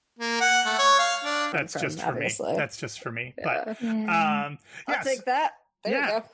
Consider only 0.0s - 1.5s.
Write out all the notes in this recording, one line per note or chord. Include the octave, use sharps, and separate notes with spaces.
A#3
F#5
A3
C#5
F5
D4